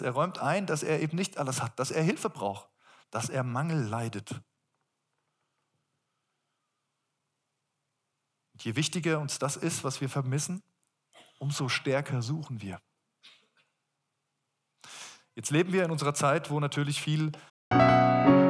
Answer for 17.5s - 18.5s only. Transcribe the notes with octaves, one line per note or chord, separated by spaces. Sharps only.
B2 F#3 C#4 F#5
E5
F#5
C#3 F#3 C#4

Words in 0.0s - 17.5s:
Er räumt ein, dass er eben nicht alles hat, dass er Hilfe braucht, dass er Mangel leidet. Und je wichtiger uns das ist, was wir vermissen, umso stärker suchen wir. Jetzt leben wir in unserer Zeit, wo natürlich viel,